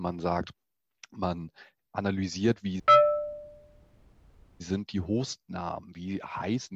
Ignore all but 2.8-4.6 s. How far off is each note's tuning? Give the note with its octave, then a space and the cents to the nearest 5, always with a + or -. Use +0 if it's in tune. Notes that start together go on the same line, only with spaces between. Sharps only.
D5 +15 E6 +0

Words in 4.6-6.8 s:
sind die Hostnamen, wie heißen